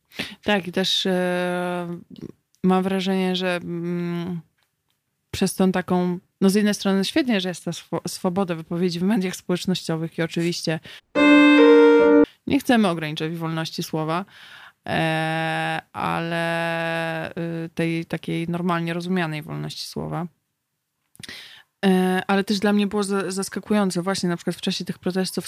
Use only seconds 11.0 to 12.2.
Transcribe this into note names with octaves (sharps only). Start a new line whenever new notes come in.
D4 C5
A#4
D4